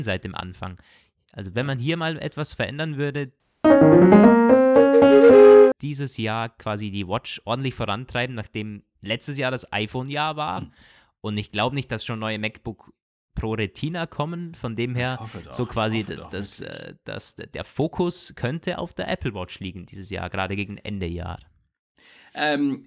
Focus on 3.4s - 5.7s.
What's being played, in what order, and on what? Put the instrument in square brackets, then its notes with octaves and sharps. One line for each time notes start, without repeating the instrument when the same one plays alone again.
[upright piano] D#4
C#4
D#3
F3
F#3
G#3
A#3
C4
[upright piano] C#4 [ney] A#4
[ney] A#4
[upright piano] C#4
[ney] G#4
A#4
[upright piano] C4 [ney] G#4